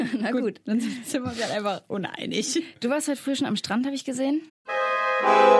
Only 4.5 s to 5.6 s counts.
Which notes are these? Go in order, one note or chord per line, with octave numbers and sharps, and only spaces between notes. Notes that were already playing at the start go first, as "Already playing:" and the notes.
C5 D#5 E5 G#5
G#3 C4 E4 G4 B4 E5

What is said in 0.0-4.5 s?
Na gut. Dann sind wir uns halt einfach uneinig. Du warst heute früh schon am Strand, habe ich gesehen.